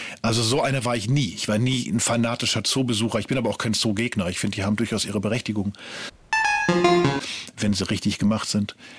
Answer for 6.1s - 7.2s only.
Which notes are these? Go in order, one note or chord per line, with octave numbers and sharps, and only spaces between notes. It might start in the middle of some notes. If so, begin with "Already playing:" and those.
A5
G#5
F3
F4
C#3